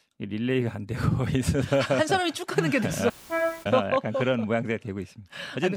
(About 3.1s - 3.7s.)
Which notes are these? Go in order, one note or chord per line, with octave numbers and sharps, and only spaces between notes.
E4